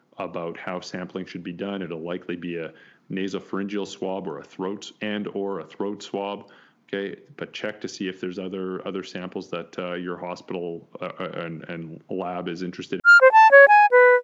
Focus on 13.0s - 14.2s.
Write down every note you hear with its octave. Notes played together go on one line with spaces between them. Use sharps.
F6
C5
A5
C#5
G#5
B4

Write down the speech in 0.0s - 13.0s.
about how sampling should be done. It'll likely be a nasopharyngeal swab or a throat and or a throat swab. Okay, but check to see if there's other other samples that uh, your hospital uh, uh and, and, lab is interested